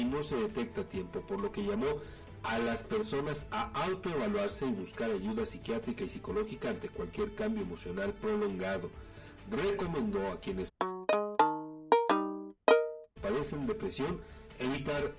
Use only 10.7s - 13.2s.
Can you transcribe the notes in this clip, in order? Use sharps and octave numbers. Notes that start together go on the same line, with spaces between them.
F#3
G#3 D#5
D#3 A5
A#4
G3 D#4
A#4 D#5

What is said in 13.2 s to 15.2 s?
padecen depresión evitar